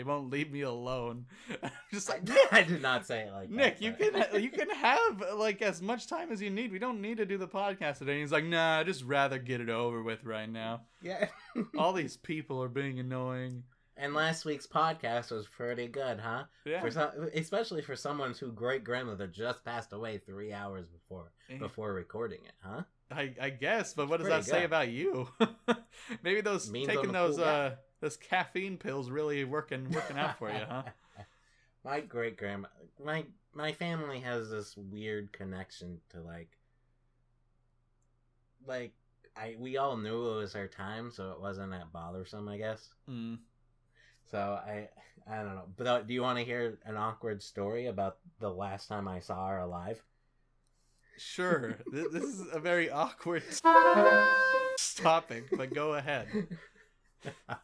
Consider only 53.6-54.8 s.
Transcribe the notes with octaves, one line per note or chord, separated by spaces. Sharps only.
E4
C5
F4
G#3
C5